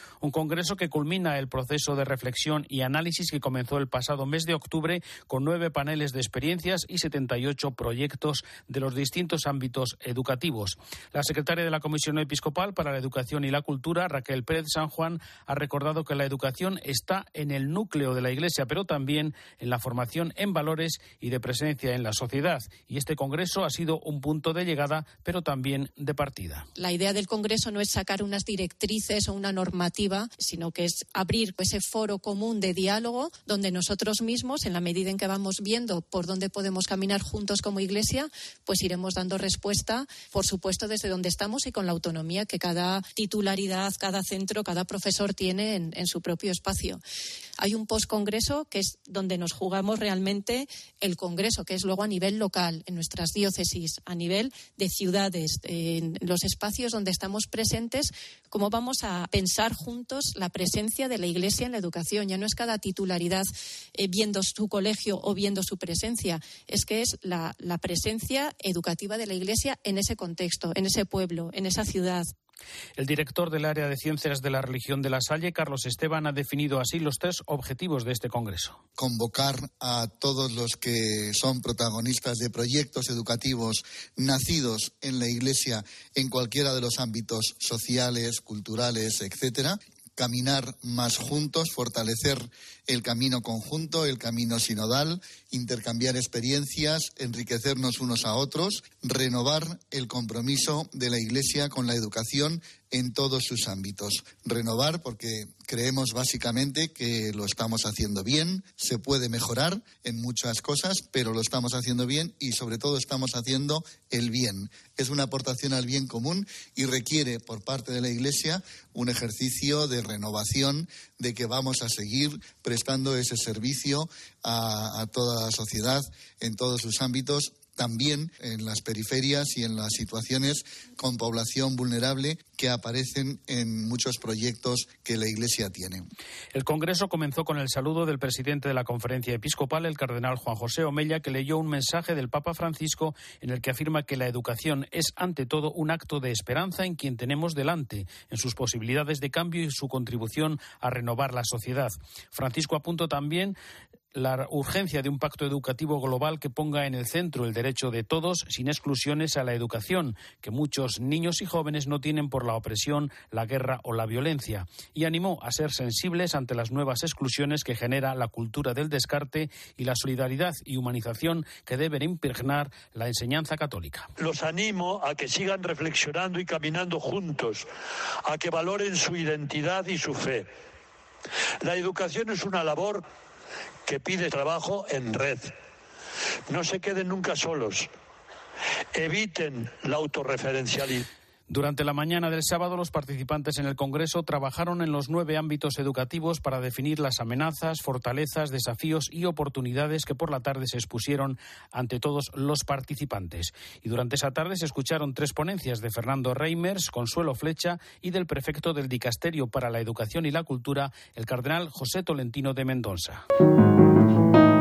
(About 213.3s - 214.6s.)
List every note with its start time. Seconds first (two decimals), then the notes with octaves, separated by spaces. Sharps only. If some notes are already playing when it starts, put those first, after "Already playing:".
Already playing: C#5
213.40 D#3 F#3
213.58 G#2
213.77 D#3 F#3
213.96 A2
214.16 E3
214.34 A2 D#4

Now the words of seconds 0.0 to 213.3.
Un congreso que culmina el proceso de reflexión y análisis que comenzó el pasado mes de octubre con nueve paneles de experiencias y 78 proyectos de los distintos ámbitos educativos. La de la Comisión Episcopal para la Educación y la Cultura, Raquel Pérez San Juan, ha recordado que la educación está en el núcleo de la Iglesia, pero también en la formación en valores y de presencia en la sociedad. Y este Congreso ha sido un punto de llegada, pero también de partida. La idea del Congreso no es sacar unas directrices o una normativa, sino que es abrir ese foro común de diálogo donde nosotros mismos, en la medida en que vamos viendo por dónde podemos caminar juntos como Iglesia, pues iremos dando respuesta, por supuesto, desde donde está y con la autonomía que cada titularidad, cada centro, cada profesor tiene en, su propio espacio. Hay un postcongreso que es donde nos jugamos realmente el congreso, que es luego a nivel local, en nuestras diócesis, a nivel de ciudades, en los espacios donde estamos presentes, cómo vamos a pensar juntos la presencia de la Iglesia en la educación. Ya no es cada titularidad eh, viendo su colegio o viendo su presencia, es que es la presencia educativa de la Iglesia en ese contexto, en ese pueblo en esa ciudad. El director del área de ciencias de la religión de la Salle, Carlos Esteban, ha definido así los tres objetivos de este Congreso. Convocar a todos los que son protagonistas de proyectos educativos nacidos en la Iglesia en cualquiera de los ámbitos sociales, culturales, etcétera, caminar más juntos, fortalecer el camino conjunto, el camino sinodal, intercambiar experiencias, enriquecernos unos a otros, renovar el compromiso de la Iglesia con la educación en todos sus ámbitos. Renovar porque creemos básicamente que lo estamos haciendo bien, se puede mejorar en muchas cosas, pero lo estamos haciendo bien y sobre todo estamos haciendo el bien. Es una aportación al bien común y requiere por parte de la Iglesia un ejercicio de renovación de que vamos a seguir prestando ese servicio a, a toda la sociedad en todos sus ámbitos también en las periferias y en las situaciones con población vulnerable que aparecen en muchos proyectos que la Iglesia tiene. El Congreso comenzó con el saludo del presidente de la Conferencia Episcopal, el cardenal Juan José Omella, que leyó un mensaje del Papa Francisco en el que afirma que la educación es ante todo un acto de esperanza en quien tenemos delante, en sus posibilidades de cambio y su contribución a renovar la sociedad. Francisco apuntó también la urgencia de un pacto educativo global que ponga en el centro el derecho de todos, sin exclusiones, a la educación, que muchos niños y jóvenes no tienen por la opresión, la guerra o la violencia, y animó a ser sensibles ante las nuevas exclusiones que genera la cultura del descarte y la solidaridad y humanización que deben impregnar la enseñanza católica. Los animo a que sigan reflexionando y caminando juntos, a que valoren su identidad y su fe. La educación es una labor que pide trabajo en red. No se queden nunca solos. Eviten la autorreferencialidad Durante la mañana del sábado, los participantes en el Congreso trabajaron en los nueve ámbitos educativos para definir las amenazas, fortalezas, desafíos y oportunidades que por la tarde se expusieron ante todos los participantes. Y durante esa tarde se escucharon tres ponencias de Fernando Reimers, Consuelo Flecha y del prefecto del Dicasterio para la Educación y la Cultura, el cardenal José Tolentino de Mendoza.